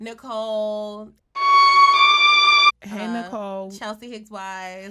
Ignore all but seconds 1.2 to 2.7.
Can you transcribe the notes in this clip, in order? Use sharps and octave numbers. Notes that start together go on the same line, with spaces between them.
C#6
D6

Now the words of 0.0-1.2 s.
Nicole.